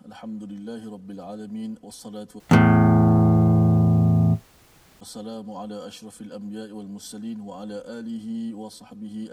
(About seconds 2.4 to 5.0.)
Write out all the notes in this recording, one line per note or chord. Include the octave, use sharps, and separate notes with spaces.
E2 A2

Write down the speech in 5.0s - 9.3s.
wassalamu ala asyrafil anbiya'i wal mursalin wa ala alihi wa sahbihi